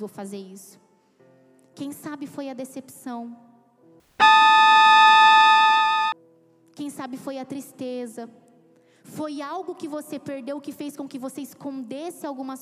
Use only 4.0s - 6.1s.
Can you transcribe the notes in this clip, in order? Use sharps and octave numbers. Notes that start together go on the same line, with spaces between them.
A5 D#6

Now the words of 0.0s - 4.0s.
vou fazer isso. Quem sabe foi a decepção.